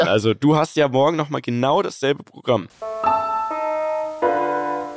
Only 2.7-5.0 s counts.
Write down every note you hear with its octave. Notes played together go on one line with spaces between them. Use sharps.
A3
A5 E6
D#4
D3 F4 B4